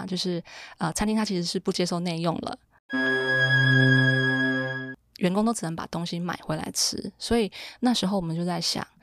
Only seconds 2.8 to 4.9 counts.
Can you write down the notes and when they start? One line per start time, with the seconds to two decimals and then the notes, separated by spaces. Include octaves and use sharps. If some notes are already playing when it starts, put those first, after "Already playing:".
2.93 C3 G#6